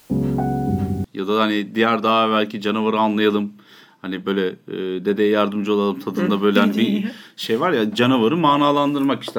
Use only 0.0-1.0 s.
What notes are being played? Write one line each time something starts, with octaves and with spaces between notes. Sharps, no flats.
C#2 C#3 F#3 B3
F#5
G#1 F#2 D#3 G3